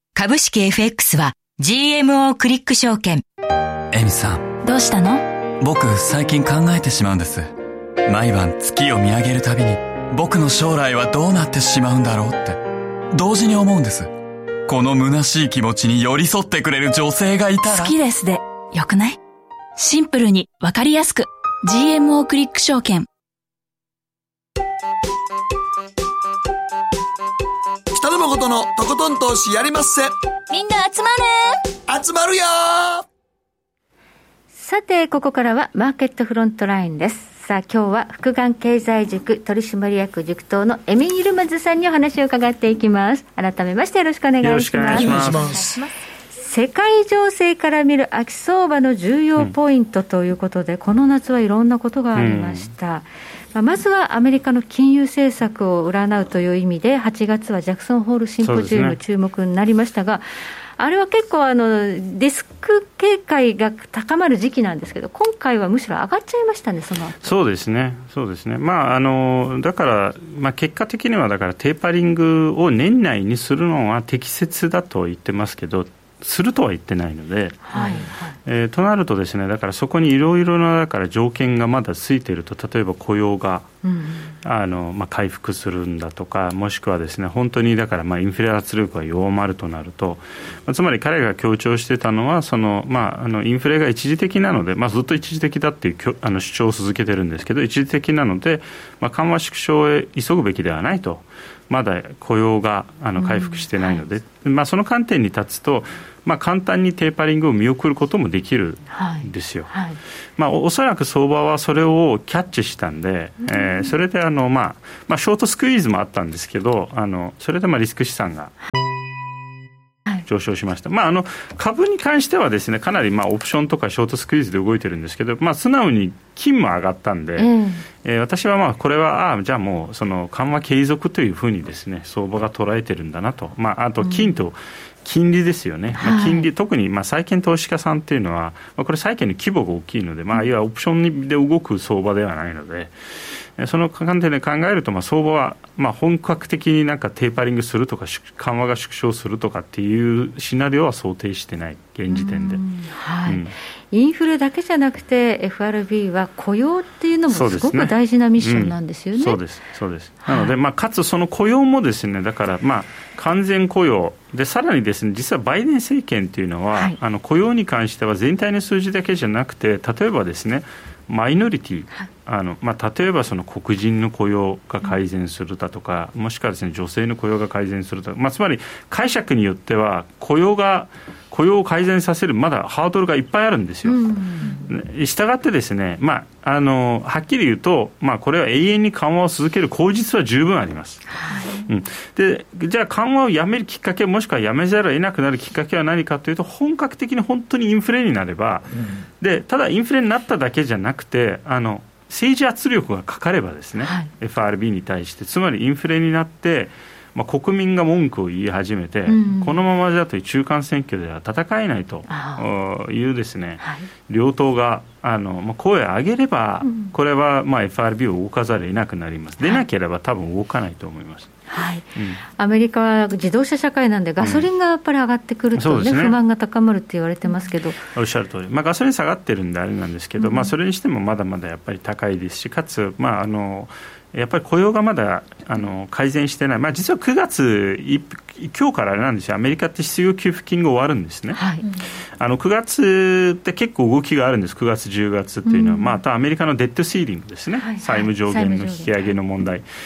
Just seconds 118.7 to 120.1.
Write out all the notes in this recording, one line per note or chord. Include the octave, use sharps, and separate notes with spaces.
C3 B5 D#7